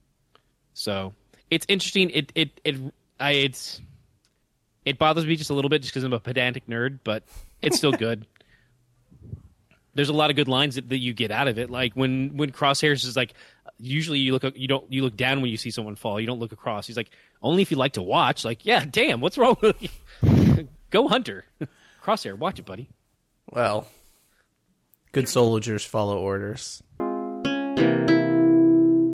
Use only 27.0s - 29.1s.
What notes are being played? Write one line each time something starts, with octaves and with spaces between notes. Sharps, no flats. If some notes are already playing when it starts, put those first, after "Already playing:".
Already playing: G#3 C4 F4
C#4
C3 E3 A#3
E4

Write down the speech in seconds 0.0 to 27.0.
So it's interesting. It it it I it's it bothers me just a little bit just because I'm a pedantic nerd, but it's still good. There's a lot of good lines that, that you get out of it. Like when when Crosshairs is like, usually you look you don't you look down when you see someone fall. You don't look across. He's like, only if you like to watch. Like, yeah, damn, what's wrong with you? Go Hunter. Crosshair, watch it, buddy. Well, Good soldiers follow orders.